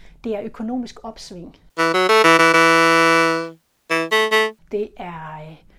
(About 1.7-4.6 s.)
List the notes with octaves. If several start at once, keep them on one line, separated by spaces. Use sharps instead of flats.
E3
F#3
A3
E3
E3
E3
E3
A3
A3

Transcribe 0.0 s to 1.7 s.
Det er økonomisk opsving.